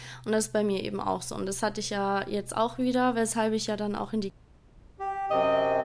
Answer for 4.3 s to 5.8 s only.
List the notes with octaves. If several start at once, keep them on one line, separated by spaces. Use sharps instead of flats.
G4
F#2 C3 C4 D#5